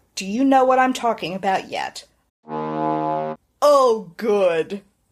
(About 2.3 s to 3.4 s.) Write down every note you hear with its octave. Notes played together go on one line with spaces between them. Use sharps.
D#2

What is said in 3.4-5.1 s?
Oh, good.